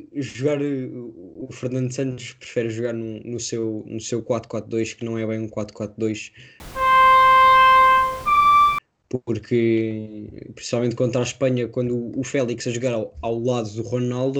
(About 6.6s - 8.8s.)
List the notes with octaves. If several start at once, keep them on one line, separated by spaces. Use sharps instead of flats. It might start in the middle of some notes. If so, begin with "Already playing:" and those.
C5
D6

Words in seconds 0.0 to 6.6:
jogar o Fernando Santos prefere jogar no, no seu, no seu 4-4-2, que não é bem um 4-4-2,